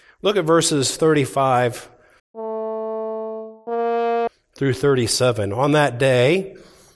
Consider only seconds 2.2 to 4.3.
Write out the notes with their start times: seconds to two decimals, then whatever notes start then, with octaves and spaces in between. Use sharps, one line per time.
2.37 A3
3.69 A#3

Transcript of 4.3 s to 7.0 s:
through 37. On that day,